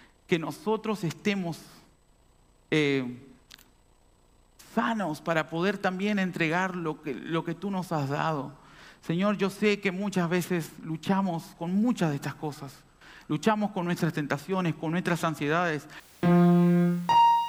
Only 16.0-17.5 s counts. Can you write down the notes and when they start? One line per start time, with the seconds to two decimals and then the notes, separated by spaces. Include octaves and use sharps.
16.23 F3
17.09 A#5